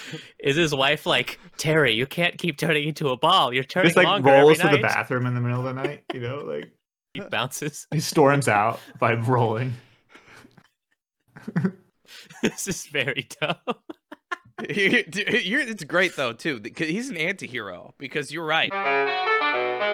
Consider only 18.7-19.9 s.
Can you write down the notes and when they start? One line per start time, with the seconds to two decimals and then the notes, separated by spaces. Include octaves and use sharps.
18.71 G3
18.84 C#3
19.06 F#4
19.27 A4
19.41 D4
19.54 B2
19.80 G#3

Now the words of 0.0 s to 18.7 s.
is his wife like terry you can't keep turning into a ball you're turning just like longer rolls to every the bathroom in the middle of the night. You know, like he bounces he storms out by rolling. this is very dumb. You're, it's great though too. because He's an anti-hero because you're right.